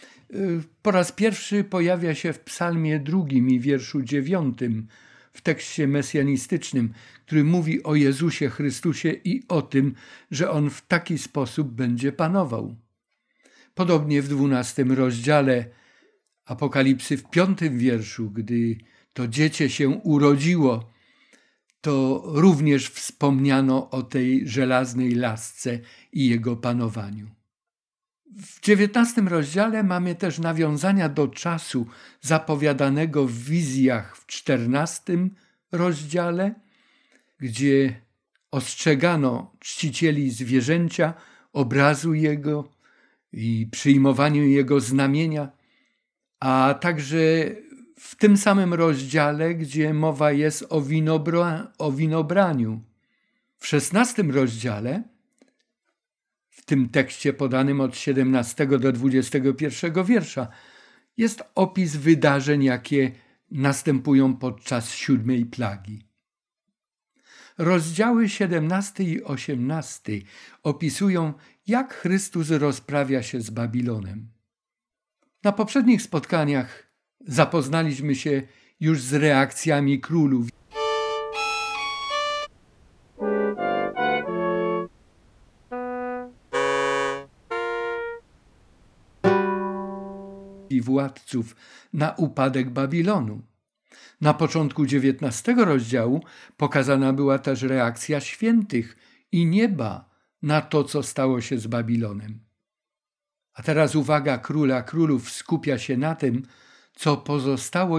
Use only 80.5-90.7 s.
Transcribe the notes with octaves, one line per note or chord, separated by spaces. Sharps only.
A4 D5
G#5 E6
C#6
D5
G#3 C#4 D4 G4 B4
G1 A2 C4 D5 F5
D2 G2 F4 B4 F#5
F3 A3 A4 C#5
B3
C#3 B4
F4 A#4
G3 F#4 B4